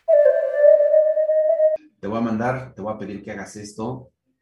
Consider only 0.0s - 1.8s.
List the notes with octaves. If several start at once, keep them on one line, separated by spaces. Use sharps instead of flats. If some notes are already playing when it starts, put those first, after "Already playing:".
E5
D5
C5
D5
D#5
D5
D#5
D#5
D#5
D#5
E5
D#5